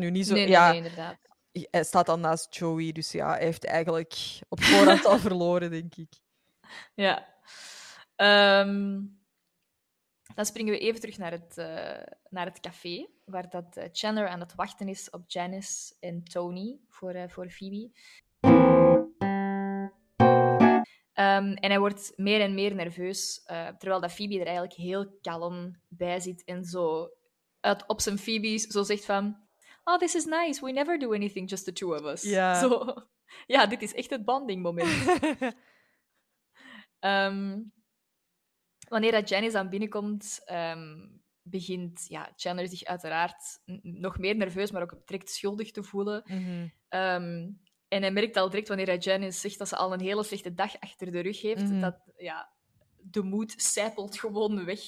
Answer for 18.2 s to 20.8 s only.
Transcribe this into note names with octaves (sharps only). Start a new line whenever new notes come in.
D#2 E3 F3 A#3 C4
G3
B2 A#3 F#4 C5 G5
A#3 D4 F#4 E5 F#5 G#5